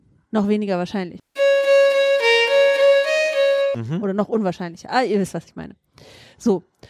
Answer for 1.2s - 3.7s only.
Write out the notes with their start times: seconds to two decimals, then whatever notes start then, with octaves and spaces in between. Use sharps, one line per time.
1.37 C#5
1.65 C#5
1.93 C#5
2.22 A#4
2.49 C#5
2.77 C#5
3.06 D#5
3.34 C#5